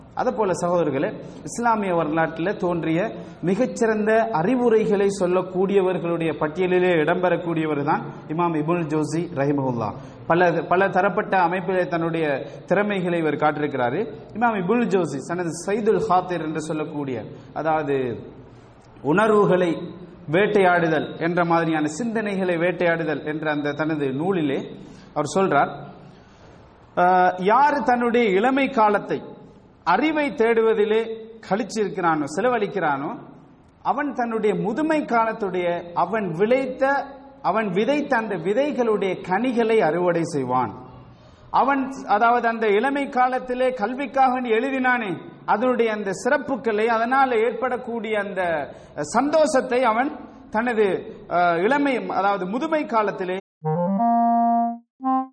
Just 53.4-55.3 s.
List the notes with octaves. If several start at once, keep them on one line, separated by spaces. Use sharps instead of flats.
D#3
F3
G3
A#3
C4